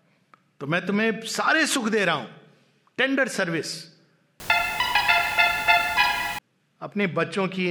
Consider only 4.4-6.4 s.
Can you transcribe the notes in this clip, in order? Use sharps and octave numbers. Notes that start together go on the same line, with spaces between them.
F5 A5
B5
G#5 B5
F5 A5
F5 A5
F5 A5
G#5 B5